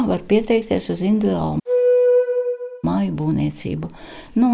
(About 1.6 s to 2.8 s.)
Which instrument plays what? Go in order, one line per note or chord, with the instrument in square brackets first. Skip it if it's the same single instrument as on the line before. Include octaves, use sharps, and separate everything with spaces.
[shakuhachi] B4